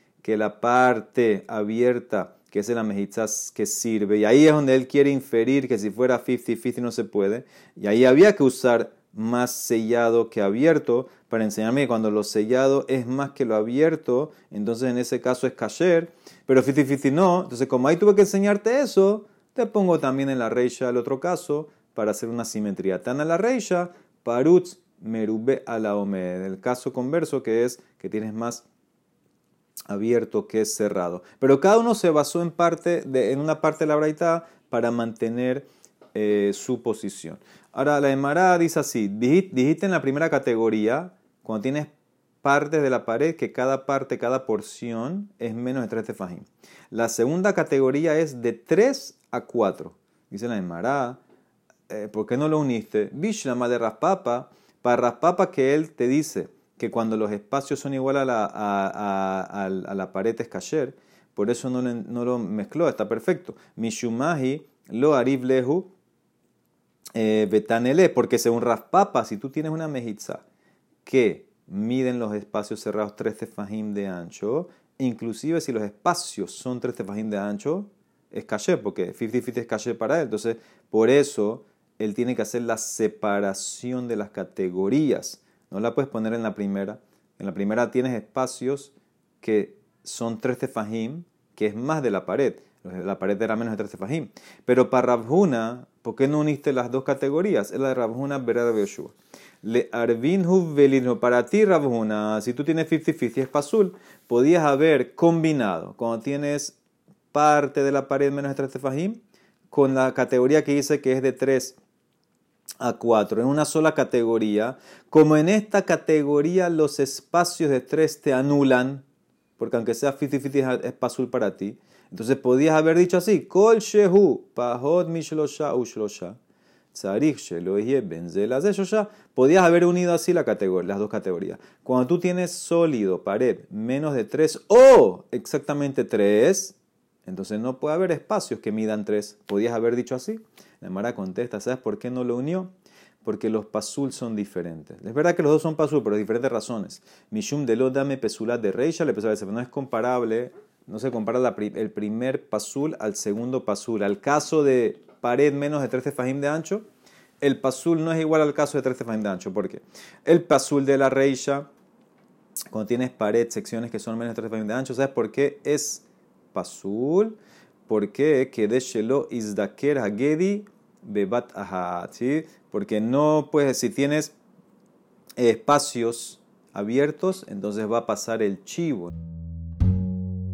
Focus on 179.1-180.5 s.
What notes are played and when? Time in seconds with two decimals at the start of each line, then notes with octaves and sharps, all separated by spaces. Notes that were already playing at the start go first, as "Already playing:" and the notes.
Already playing: E2
179.80 F#2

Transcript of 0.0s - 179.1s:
que la parte abierta, que es la mejizas que sirve. Y ahí es donde él quiere inferir que si fuera 50-50 no se puede. Y ahí había que usar más sellado que abierto para enseñarme que cuando lo sellado es más que lo abierto, entonces en ese caso es kasher, pero 50-50 no. Entonces como ahí tuve que enseñarte eso, te pongo también en la reisha el otro caso para hacer una simetría. Tan a la reisha, parutz merube a la omed. El caso converso que es que tienes más abierto que cerrado. Pero cada uno se basó en, parte en una parte de la braita para mantener eh, su posición. Ahora, la Emara dice así, dijiste en la primera categoría, cuando tienes partes de la pared, que cada parte, cada porción es menos de 3 tefajim. La segunda categoría es de 3 a 4. Dice la Emara, eh, ¿por qué no lo uniste? Bishlama de Raspapa, para Raspapa que él te dice que cuando los espacios son igual a la, a, la pared es kasher, por eso no, no, lo mezcló, está perfecto. Mishumahi lo arif lehu eh, betanele, porque según Raspapa, si tú tienes una mejitza que miden los espacios cerrados 3 tefajim de ancho, inclusive si los espacios son 3 tefajim de ancho, es caché, porque 50-50 es caché para él. Entonces, por eso él tiene que hacer la separación de las categorías. No la puedes poner en la primera. En la primera tienes espacios que son tres tefajim, que es más de la pared. La pared era menos de tres tefajim. Pero para Rabhuna, ¿por qué no uniste las dos categorías? Es la de Rabhuna Berada Yoshua. Le Arvinhu Velino. Para ti, Rabhuna, si tú tienes 50-50 es pasul, podías haber combinado. Cuando tienes parte de la pared menos 3 tefajim con la categoría que dice que es de 3 a 4, en una sola categoría. Como en esta categoría los espacios de 3 te anulan, porque aunque sea 50-50 es pasul para ti, entonces podías haber dicho así, Kol shehu, pahot mishlosha ushlosha. Podías haber unido así las dos categorías. Cuando tú tienes sólido, pared, menos de 3 o exactamente 3, entonces no puede haber espacios que midan tres. ¿Podías haber dicho así? La Mara contesta, ¿sabes por qué no lo unió? Porque los pasul son diferentes. Es verdad que los dos son pasul, pero diferentes razones. Mishum de lo dame pesulat de reisha le no es comparable, no se compara el primer pasul al segundo pasul. Al caso de pared menos de 13 fajim de ancho, el pasul no es igual al caso de 13 fajim de ancho. ¿Por qué? El pasul de la reisha, cuando tienes pared, secciones que son menos de 13 fajim de ancho, ¿sabes por qué? Es pasul. ¿Por qué? Que de Shelo Bebat Ahat. Porque no, pues, si tienes espacios abiertos, entonces va a pasar el chivo.